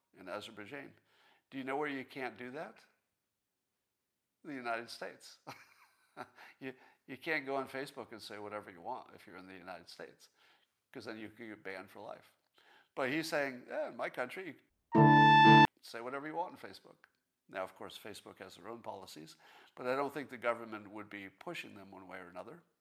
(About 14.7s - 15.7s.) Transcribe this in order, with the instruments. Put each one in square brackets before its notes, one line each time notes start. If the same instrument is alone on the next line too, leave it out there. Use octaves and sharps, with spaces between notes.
[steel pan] D3 A3 E4 [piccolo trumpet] A5
[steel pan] D3 A3 E4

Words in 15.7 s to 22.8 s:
say whatever you want on Facebook. Now, of course, Facebook has their own policies, but I don't think the government would be pushing them one way or another.